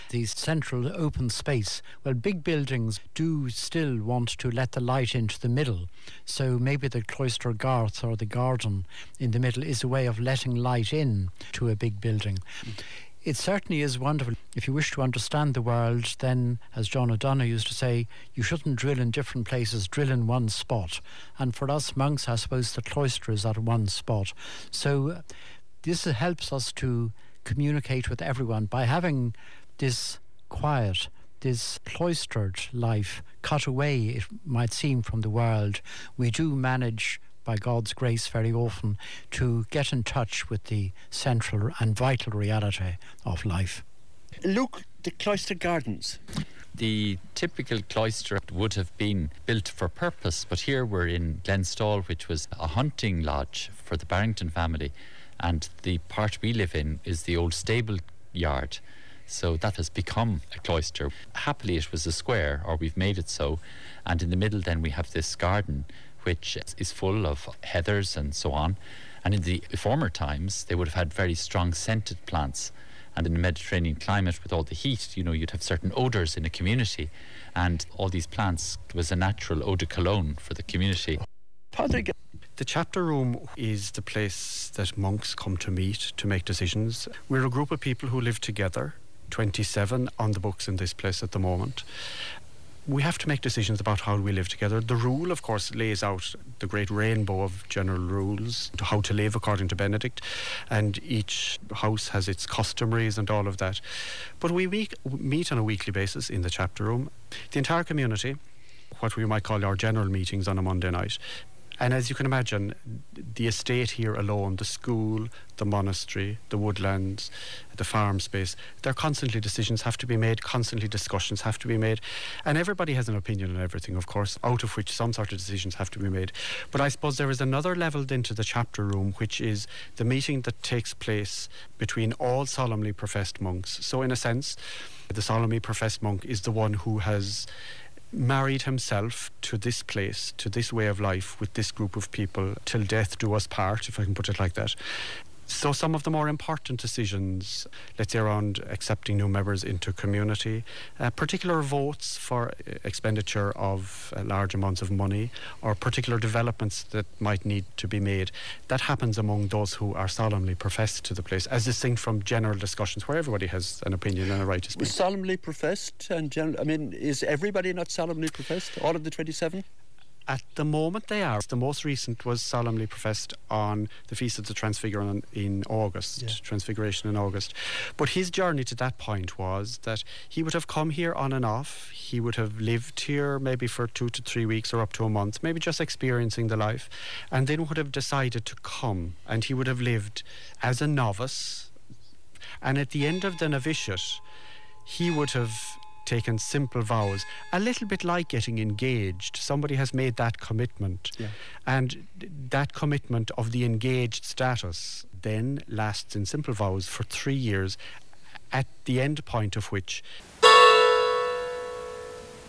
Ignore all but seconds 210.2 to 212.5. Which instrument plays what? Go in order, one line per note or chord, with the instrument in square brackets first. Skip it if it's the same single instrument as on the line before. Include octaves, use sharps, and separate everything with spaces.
[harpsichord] A4 B4 C#5 E5 F5 A5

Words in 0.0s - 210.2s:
the central open space. Well, big buildings do still want to let the light into the middle. So maybe the cloister garth or the garden in the middle is a way of letting light in to a big building. It certainly is wonderful. If you wish to understand the world, then, as John O'Donoghue used to say, you shouldn't drill in different places, drill in one spot. And for us monks, I suppose the cloister is at one spot. So this helps us to communicate with everyone by having this quiet, this cloistered life cut away, it might seem, from the world. We do manage by God's grace very often to get in touch with the central and vital reality of life. Luke, the cloister gardens. The typical cloister would have been built for purpose, but here we're in Glenstal, which was a hunting lodge for the Barrington family, and the part we live in is the old stable yard. So that has become a cloister. Happily, it was a square, or we've made it so, and in the middle, then we have this garden, which is full of heathers and so on. And in the former times, they would have had very strong scented plants. And in the Mediterranean climate, with all the heat, you know, you'd have certain odours in a community. And all these plants was a natural eau de cologne for the community. Padraig, The chapter room is the place that monks come to meet to make decisions. We're a group of people who live together, 27 on the books in this place at the moment. We have to make decisions about how we live together. The rule, of course, lays out the great rainbow of general rules to how to live according to Benedict, and each house has its customaries and all of that. But we meet, meet on a weekly basis in the chapter room. The entire community, what we might call our general meetings on a Monday night. And as you can imagine, the estate here alone, the school, the monastery, the woodlands, the farm space, there are constantly decisions have to be made, constantly discussions have to be made. And everybody has an opinion on everything, of course, out of which some sort of decisions have to be made. But I suppose there is another level into the chapter room, which is the meeting that takes place between all solemnly professed monks. So, in a sense, the solemnly professed monk is the one who has married himself to this place, to this way of life with this group of people till death do us part, if I can put it like that. So some of the more important decisions, let's say around accepting new members into community, uh, particular votes for uh, expenditure of uh, large amounts of money, or particular developments that might need to be made, that happens among those who are solemnly professed to the place, as distinct from general discussions where everybody has an opinion and a right to speak. Solemnly professed and general. I mean, is everybody not solemnly professed? All of the 27? At the moment, they are. The most recent was solemnly professed on the Feast of the Transfiguration in August, Yeah. Transfiguration in August. But his journey to that point was that he would have come here on and off. He would have lived here maybe for two to three weeks or up to a month, maybe just experiencing the life, and then would have decided to come. And he would have lived as a novice. And at the end of the novitiate, he would have taken simple vows, a little bit like getting engaged. Somebody has made that commitment, Yeah. and that commitment of the engaged status then lasts in simple vows for three years. At the end point of which